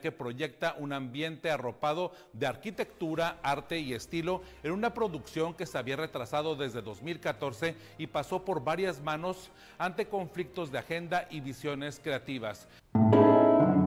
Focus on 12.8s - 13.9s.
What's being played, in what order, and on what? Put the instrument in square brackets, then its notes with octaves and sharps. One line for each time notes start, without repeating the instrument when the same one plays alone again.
[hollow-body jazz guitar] A2
B3 C#4 D#4 E4 G#4 A4
F#2 D3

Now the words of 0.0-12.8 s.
que proyecta un ambiente arropado de arquitectura, arte y estilo en una producción que se había retrasado desde 2014 y pasó por varias manos ante conflictos de agenda y visiones creativas.